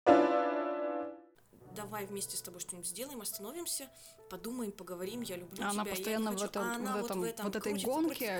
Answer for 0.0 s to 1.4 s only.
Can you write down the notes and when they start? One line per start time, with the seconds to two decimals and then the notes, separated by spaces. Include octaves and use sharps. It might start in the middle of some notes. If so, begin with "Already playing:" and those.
0.06 C#4 D4 E4 F4 B4 D5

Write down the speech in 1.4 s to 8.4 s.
давай вместе с тобой что-нибудь сделаем, остановимся, подумаем, поговорим, я люблю а тебя. Она постоянно я в, этом, а она в, этом, вот, в, этом вот этой гонке